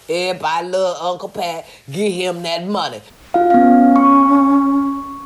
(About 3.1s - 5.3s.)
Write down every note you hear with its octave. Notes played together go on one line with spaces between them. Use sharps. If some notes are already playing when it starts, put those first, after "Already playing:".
F4 F5
B3 C#4 F5
C#6